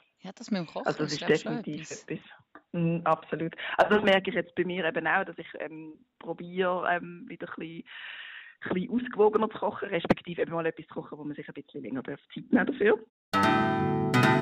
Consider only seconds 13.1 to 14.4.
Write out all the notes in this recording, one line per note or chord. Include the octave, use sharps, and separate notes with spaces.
G2
F#2 A2 D3 G3 B3 F#4
F#2 D3 G3 B3 F#4
B2 D3 G3 B3 F#4
A2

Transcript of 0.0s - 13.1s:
Ja, das mit dem Kochen also das ist, definitiv etwas. Mm, absolut. Also das merke ich jetzt bei mir eben auch, dass ich ähm, probiere, ähm, wieder ein bisschen, ein bisschen ausgewogener zu kochen, respektive eben mal etwas zu kochen, wo man sich ein bisschen länger Zeit nehmen dafür.